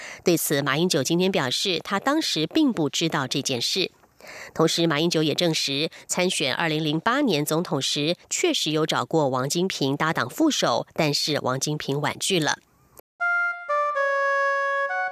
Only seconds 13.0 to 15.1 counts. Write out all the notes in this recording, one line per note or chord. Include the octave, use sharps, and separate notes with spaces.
F5
D5
C#5
F#5